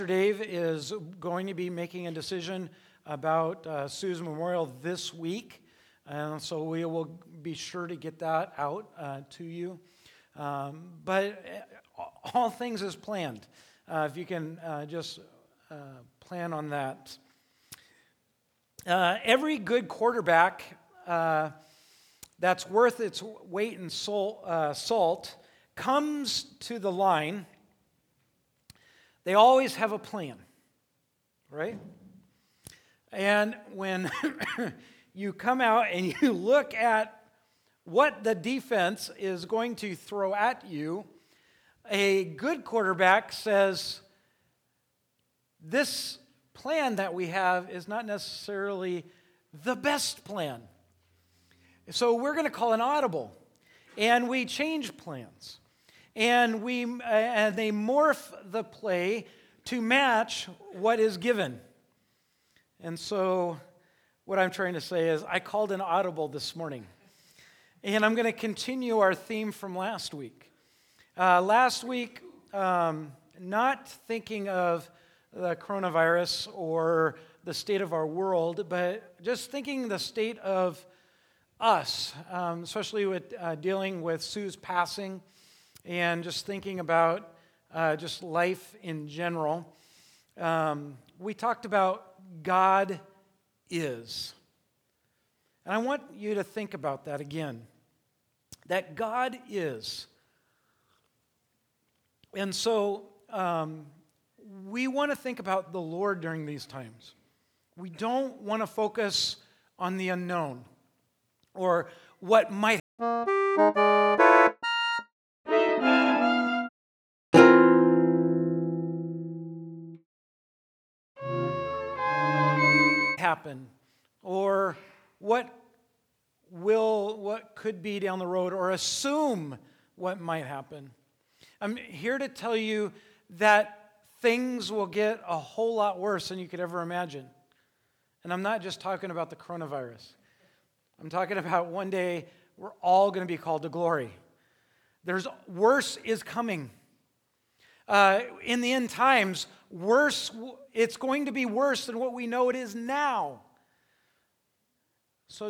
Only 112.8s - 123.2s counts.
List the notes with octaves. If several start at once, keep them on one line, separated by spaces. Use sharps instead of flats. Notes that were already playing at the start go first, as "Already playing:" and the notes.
A#3
G4
G#3 D#4
G#3 D5
E4 F4 A4 B4 C#5
A#5 F6
D#4 E4 F#4 A4 D#5 E5
C4 D4 E4 F5 G#5 A5
B3 F5
E3 C4 F4 A#4
D#2 C3 F4 C#5
A4
D3 D4 D#4 C5 G#5
C#7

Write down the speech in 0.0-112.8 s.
Dave is going to be making a decision about uh, Sue's memorial this week. And so, we will be sure to get that out uh, to you. Um, but uh, all things as planned. Uh, if you can uh, just plan on that. every good quarterback uh, that's worth its weight in salt, uh, salt comes to the line, they always have a plan, right? And when you come out and you look at what the defense is going to throw at you, a good quarterback says, This plan that we have is not necessarily the best plan. So we're going to call an audible, and we change plans, and we uh, and they morph the play to match what is given. And so, what I'm trying to say is, I called an audible this morning, and I'm going to continue our theme from last week. Uh, last week, um, not thinking of the coronavirus or the state of our world, but just thinking the state of us, um, especially with uh, dealing with Sue's passing and just thinking about uh, just life in general. Um, we talked about God is. And I want you to think about that again. That God is. And so um, we want to think about the Lord during these times. We don't want to focus on the unknown or what might